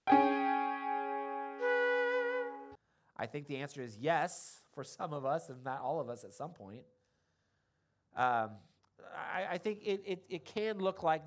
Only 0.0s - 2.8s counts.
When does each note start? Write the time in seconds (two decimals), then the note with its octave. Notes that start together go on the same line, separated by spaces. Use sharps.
0.07 C#4 G#4 G5
1.60 B4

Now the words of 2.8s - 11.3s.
I think the answer is yes for some of us, and not all of us at some point. Um, I, I, think it, it, it can look like